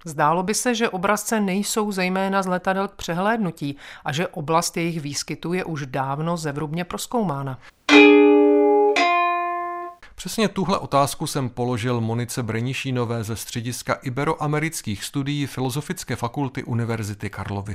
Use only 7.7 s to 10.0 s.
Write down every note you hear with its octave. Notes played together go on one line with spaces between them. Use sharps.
D4 G#4
F4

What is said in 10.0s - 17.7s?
Přesně tuhle otázku jsem položil Monice Brenišínové ze střediska Iberoamerických studií Filozofické fakulty Univerzity Karlovy